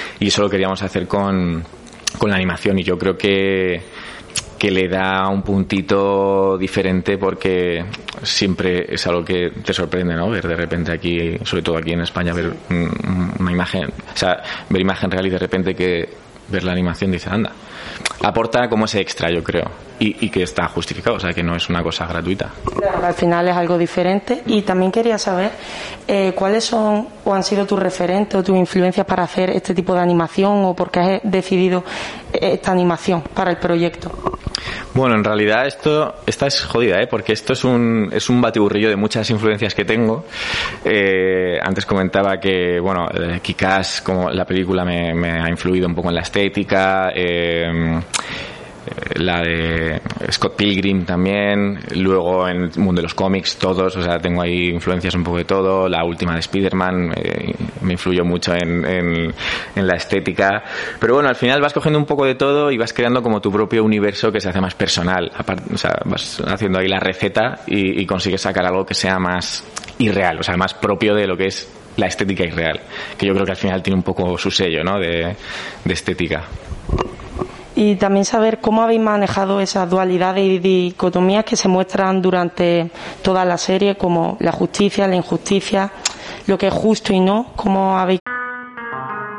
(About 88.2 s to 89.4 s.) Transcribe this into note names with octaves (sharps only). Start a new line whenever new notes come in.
B3
A#3
C3
G#3